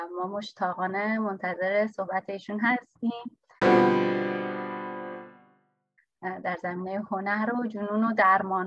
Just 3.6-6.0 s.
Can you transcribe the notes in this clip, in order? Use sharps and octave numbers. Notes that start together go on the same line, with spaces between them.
B2 D3 F3 G3 B3 C4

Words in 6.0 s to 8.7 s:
در زمینه هنر و جنون و درمان.